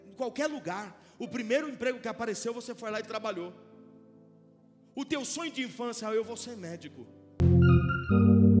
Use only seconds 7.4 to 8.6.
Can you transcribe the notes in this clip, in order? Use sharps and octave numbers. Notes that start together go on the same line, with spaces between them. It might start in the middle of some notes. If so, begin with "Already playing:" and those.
Already playing: F2 C3 F3
F6
D#6
F6
F6
G2 G3 A#3 D#6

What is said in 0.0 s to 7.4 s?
qualquer lugar. O primeiro emprego que apareceu, você foi lá e trabalhou. O teu sonho de infância, ah, eu vou ser médico.